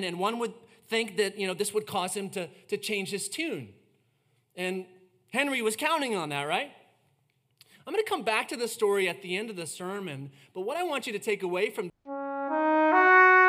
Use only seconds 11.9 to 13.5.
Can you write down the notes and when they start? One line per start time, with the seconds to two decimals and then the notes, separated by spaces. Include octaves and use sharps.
12.07 C#4
12.49 D#4
12.92 F#4